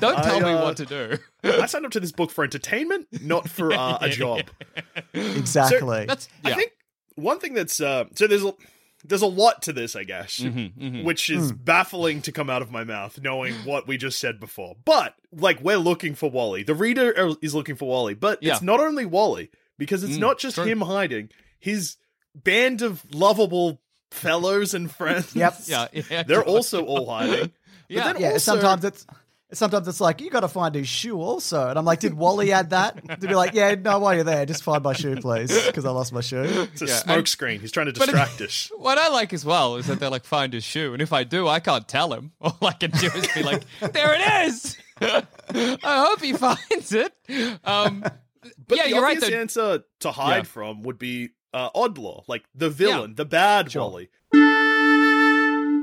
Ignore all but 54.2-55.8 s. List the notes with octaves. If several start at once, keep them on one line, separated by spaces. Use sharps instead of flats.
D4 A4